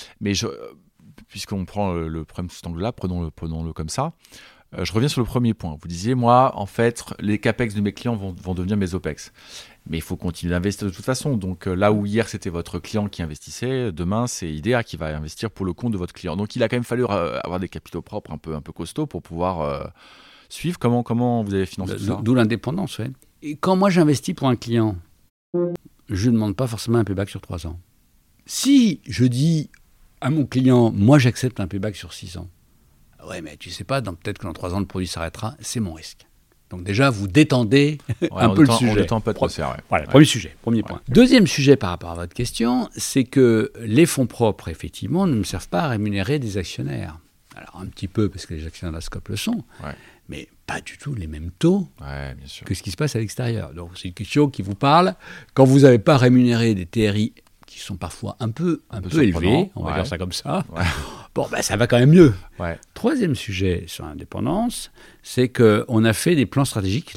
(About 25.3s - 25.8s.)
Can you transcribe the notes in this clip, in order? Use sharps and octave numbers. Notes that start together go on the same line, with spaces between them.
F3